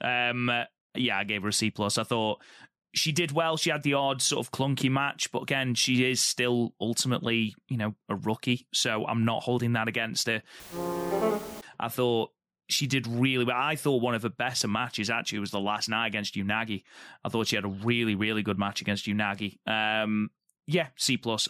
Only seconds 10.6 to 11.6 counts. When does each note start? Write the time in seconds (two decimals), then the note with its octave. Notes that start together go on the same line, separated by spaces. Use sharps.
10.72 F#2 C#3 F3
11.11 G3
11.22 A3
11.30 G#3